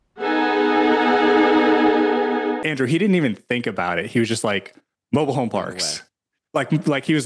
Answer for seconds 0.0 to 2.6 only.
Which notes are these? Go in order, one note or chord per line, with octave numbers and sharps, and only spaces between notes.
B3 D#4 G#4 A4 F#5 G#5